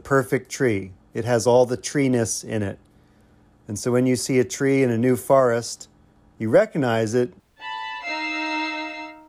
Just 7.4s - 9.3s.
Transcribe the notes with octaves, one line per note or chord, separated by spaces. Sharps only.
A5 B5
D#4 F5 E6 C7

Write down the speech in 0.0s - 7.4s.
perfect tree. It has all the treeness in it. And so when you see a tree in a new forest, you recognize it